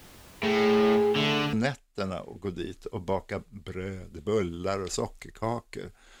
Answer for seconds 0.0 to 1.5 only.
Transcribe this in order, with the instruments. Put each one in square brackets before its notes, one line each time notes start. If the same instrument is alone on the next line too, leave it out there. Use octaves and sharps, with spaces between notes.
[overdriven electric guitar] A2 [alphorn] G#4
[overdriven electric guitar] D3 [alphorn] A3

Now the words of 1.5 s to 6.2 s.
nätterna och gå dit och baka bröd, bullar och sockerkakor